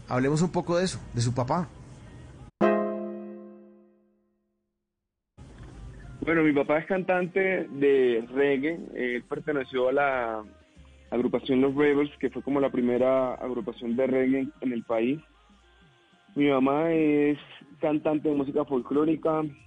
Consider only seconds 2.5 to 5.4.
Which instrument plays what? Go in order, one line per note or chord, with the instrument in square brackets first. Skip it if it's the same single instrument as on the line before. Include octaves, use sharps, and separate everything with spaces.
[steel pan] G#3 F4 C5 D#5 E5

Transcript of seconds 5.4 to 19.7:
Bueno, mi papá es cantante de reggae. Él perteneció a la agrupación Los Rebels, que fue como la primera agrupación de reggae en el país. Mi mamá es cantante de música folclórica,